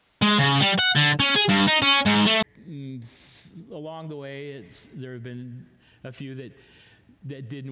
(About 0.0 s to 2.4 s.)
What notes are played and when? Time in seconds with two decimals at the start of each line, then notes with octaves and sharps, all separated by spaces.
0.22 G#3
0.39 C#3
0.60 G3
0.79 F#5
0.96 D3
1.20 C#4
1.35 G#4
1.48 G2
1.67 D#4
1.82 C#4
2.06 G#2
2.26 A3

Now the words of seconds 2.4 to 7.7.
Mm, along the way, there have been a few that that didn't